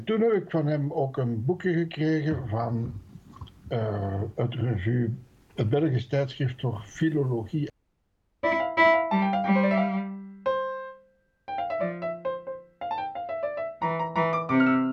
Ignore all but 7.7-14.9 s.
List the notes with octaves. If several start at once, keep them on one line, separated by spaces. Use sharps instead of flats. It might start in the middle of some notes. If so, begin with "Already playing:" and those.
E4 D5
F5
E4 E5
F5
G3 A5
G5
F5
G3 G5
C5
D5
E5
F5
C5
G5
F5
E5
F3 D5
E5
C5
C5
F5
A5
G5
F5
E5
D5
E5
E3 A#5
A#5
E3 A#5
D6
C3 D6
F6
E6